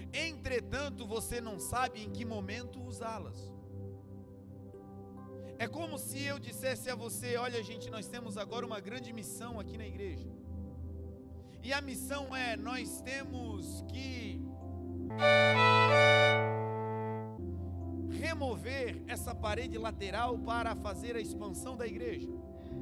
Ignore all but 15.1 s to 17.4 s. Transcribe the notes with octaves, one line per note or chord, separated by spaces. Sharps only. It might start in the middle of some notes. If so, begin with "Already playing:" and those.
Already playing: A2 A3
D5 F#5
B4 E5
D5 F#5